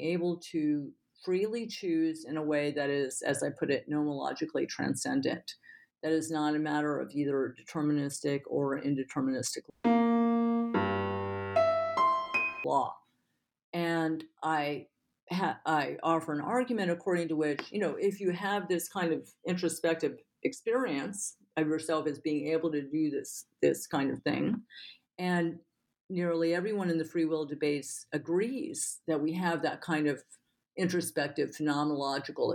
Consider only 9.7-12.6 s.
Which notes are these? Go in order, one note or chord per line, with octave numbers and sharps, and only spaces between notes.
A#3
G2
E5
C6
D#7